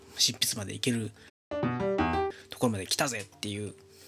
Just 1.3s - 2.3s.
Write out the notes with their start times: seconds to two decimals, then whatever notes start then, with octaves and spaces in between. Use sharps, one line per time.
1.51 D4
1.63 B2
1.80 G3
1.98 E2
2.13 G4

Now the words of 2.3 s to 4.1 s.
ところまで来たぜっていう